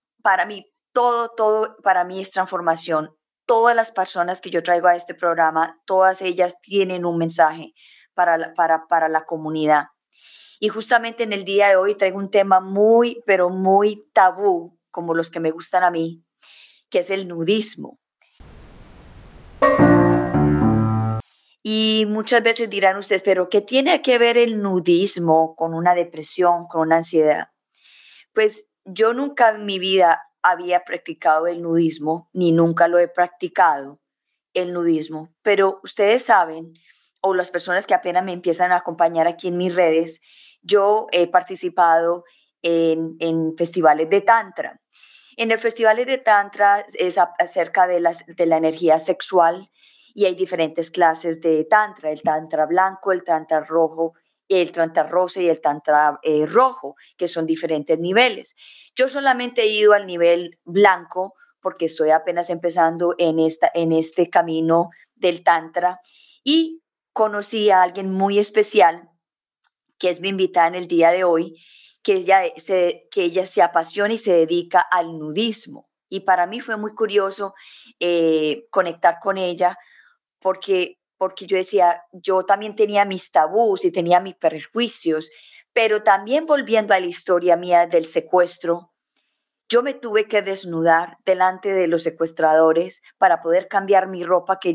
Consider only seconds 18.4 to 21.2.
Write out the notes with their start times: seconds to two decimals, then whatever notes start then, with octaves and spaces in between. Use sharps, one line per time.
19.62 C5 D5 C#6 A#6
19.78 A#1 F3 D4
20.34 D2
20.61 A2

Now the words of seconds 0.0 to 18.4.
para mí, todo, todo para mí es transformación. Todas las personas que yo traigo a este programa, todas ellas tienen un mensaje para la, para, para la comunidad. Y justamente en el día de hoy traigo un tema muy, pero muy tabú, como los que me gustan a mí, que es el nudismo.